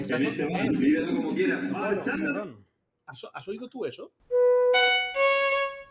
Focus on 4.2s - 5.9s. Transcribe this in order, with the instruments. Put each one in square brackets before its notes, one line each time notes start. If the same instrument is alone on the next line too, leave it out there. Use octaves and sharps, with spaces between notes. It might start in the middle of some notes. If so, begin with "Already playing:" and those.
[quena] B4
[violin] F#5
C#5